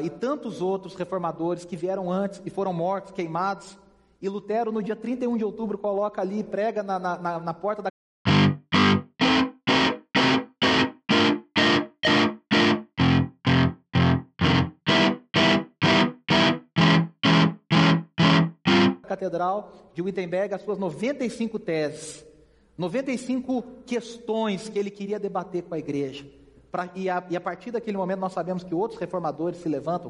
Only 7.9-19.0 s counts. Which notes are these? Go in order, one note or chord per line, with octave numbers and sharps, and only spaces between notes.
G2 D3 G3 B3
G2 D3 G3 B3
A3 C4 D#4 F#4 B4
A3 C4 D#4 F#4 B4
A3 C4 D#4 F#4 B4
A3 C4 D#4 F#4 B4
A3 D4 F4 A#4 D#5
A3 D4 F4 A#4 D#5
A3 D4 F4 A#4 D#5
A3 D4 F4 A#4 D#5
F2 C3
F2 C3
F2 C3
F2 C3 D#3
D#3 G3 B3 E4
D#3 G3 B3 E4
D#3 G3 B3 E4
D#3 G3 B3 E4
E3 G#3 C#4
E3 G#3 C#4
E3 G#3 C#4
E3 G#3 C#4
G3 C4 F4